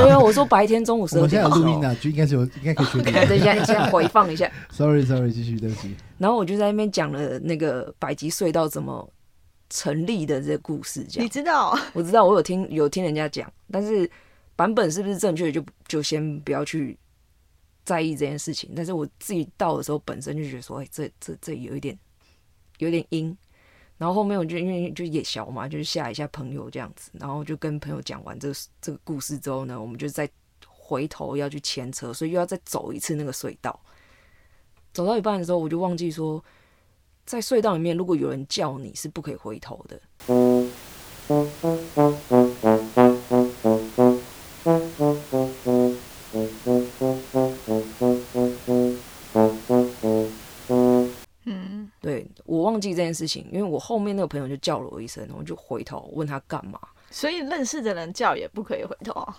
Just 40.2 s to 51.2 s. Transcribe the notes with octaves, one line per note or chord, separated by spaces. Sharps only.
B2
D3
E3
D3
B2
A2
B2
B2
A2
B2
E3
D3
C3
B2
A2
B2
C3
C3
A2
B2
B2
B2
A2
B2
A2
B2